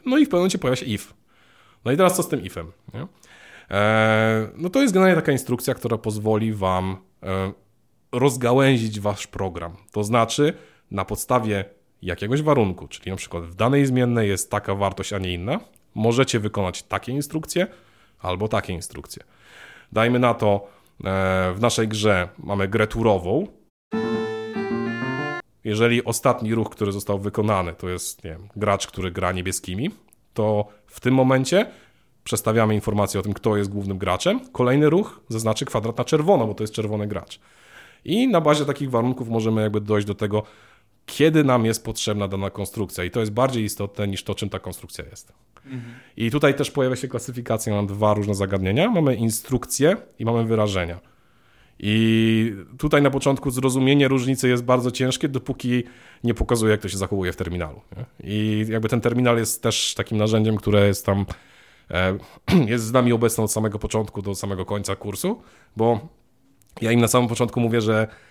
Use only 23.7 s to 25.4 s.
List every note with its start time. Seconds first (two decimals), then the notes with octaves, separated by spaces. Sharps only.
23.93 A2 A4
24.03 A#2
24.14 A2
24.55 A2 G4
24.71 A#2
24.86 A#2 F4
25.02 C3
25.18 D3